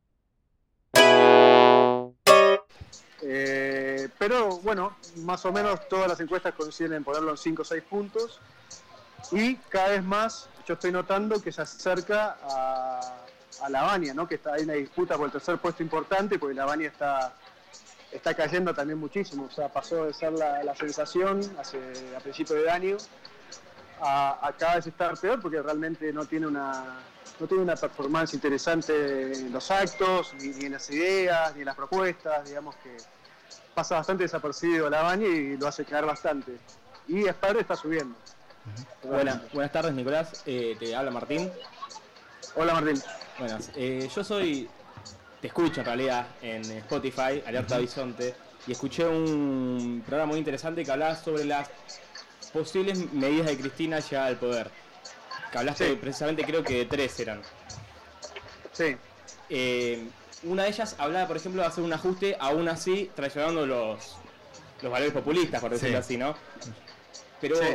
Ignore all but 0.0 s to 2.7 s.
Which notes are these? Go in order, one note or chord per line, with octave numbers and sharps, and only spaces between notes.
B2 E4 G#4 B4
G3 C#5 D#5